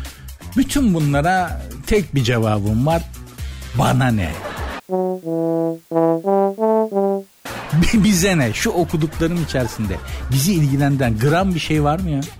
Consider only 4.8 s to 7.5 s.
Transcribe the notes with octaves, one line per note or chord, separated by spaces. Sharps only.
F#3
E3
E3
G3
A3
G3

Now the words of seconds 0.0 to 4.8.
Bütün bunlara tek bir cevabım var. Bana ne?